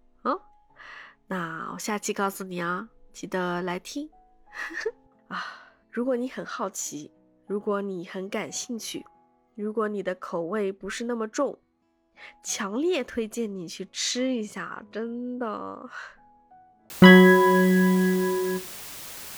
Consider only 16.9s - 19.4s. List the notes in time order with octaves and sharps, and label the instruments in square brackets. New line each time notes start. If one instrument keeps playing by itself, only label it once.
[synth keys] F#3 B5 G#6